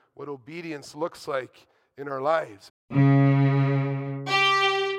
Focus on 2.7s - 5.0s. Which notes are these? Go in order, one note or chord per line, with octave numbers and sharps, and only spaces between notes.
C#3
G4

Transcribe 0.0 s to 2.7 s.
what obedience looks like in our lives.